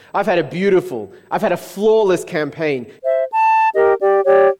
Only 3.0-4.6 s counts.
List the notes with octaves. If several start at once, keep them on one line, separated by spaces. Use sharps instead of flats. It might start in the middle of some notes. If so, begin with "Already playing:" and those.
C5 E5
A5
G4 A#4 D#5
G4 D5
G4 C#5 D5